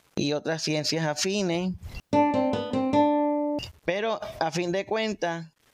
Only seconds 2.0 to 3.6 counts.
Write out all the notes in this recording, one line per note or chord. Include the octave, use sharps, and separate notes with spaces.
D4
C4
B3
C4
D4